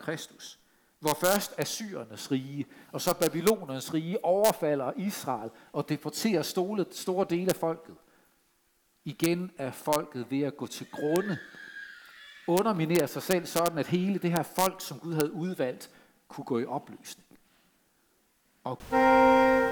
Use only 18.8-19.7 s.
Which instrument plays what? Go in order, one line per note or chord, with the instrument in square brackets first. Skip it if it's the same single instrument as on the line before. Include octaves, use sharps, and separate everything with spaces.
[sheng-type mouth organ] C4 A#4